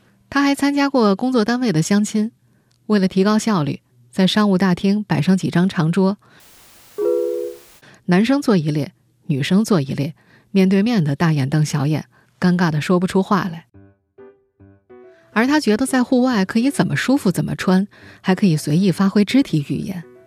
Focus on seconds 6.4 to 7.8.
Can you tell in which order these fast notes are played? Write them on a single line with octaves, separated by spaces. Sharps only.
G#4 F4 B4